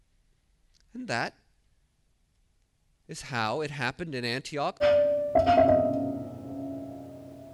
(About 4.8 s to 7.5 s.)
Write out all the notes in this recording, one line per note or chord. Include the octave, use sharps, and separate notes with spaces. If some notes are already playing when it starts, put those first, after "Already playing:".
Already playing: D5
E5
F5
E5
D#5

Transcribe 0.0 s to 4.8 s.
And that is how it happened in Antioch.